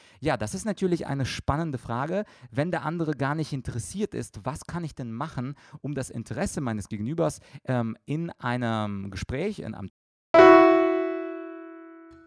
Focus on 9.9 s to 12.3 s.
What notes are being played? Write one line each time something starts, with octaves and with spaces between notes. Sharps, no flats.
E4 F#4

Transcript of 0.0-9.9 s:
Ja, das ist natürlich eine spannende Frage, wenn der andere gar nicht interessiert ist, was kann ich denn machen, um das Interesse meines Gegenübers ähm, in einem Gespräch, in, am